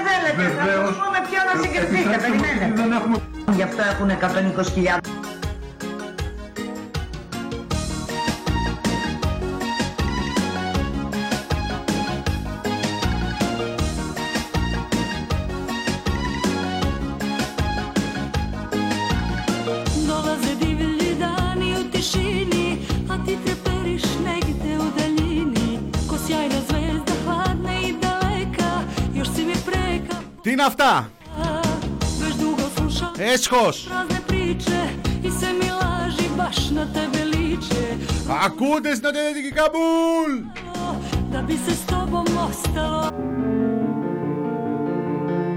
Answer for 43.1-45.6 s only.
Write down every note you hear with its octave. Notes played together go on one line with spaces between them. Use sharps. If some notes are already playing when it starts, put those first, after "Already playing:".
Already playing: E2
C3
A3
A#3
D3
F3
D3
A#3
D3
F3
D3
F3